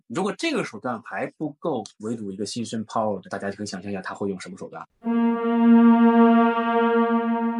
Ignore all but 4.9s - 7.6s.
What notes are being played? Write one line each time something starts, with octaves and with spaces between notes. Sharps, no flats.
A#3
A#3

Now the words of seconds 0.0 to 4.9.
如果这个手段还不够围堵一个新生 power，大家就可以想象一下他会用什么手段。